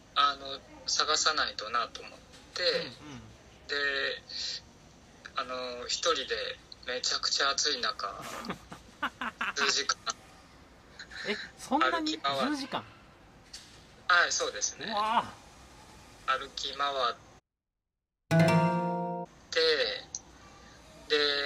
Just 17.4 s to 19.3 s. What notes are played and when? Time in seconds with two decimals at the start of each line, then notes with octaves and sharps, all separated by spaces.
18.31 E3
18.39 F3
18.48 A#3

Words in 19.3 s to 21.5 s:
てで、